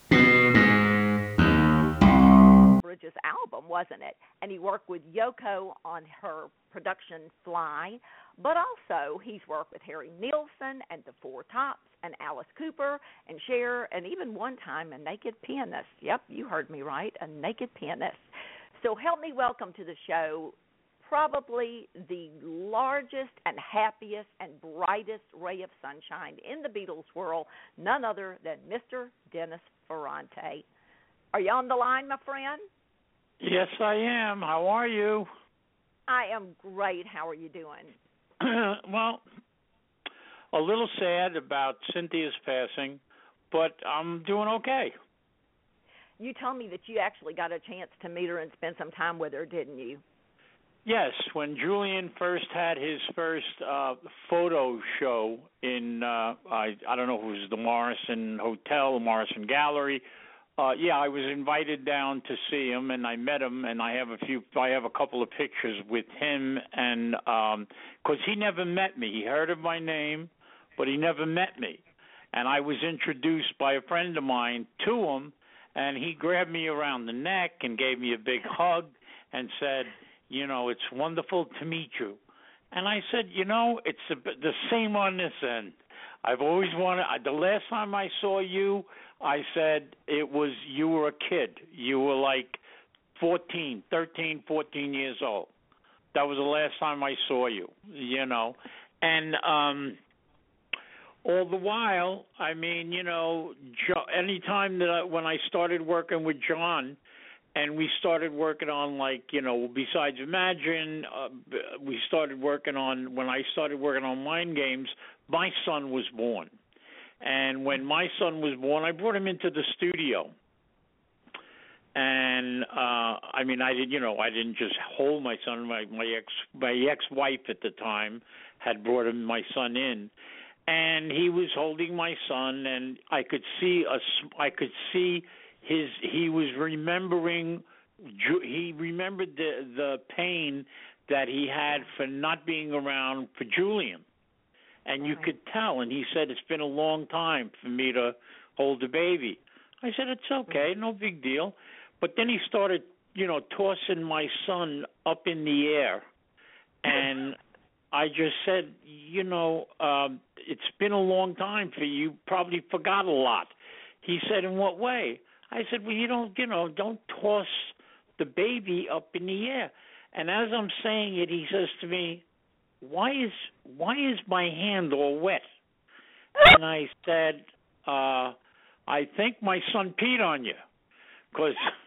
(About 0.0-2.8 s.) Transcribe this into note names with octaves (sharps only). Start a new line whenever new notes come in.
B2
G#2
D#2
C2